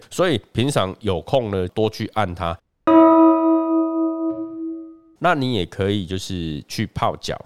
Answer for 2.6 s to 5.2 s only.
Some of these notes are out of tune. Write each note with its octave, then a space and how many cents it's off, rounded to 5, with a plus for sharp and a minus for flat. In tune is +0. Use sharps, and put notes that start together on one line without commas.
E4 -20 C#5 +0 D#6 +0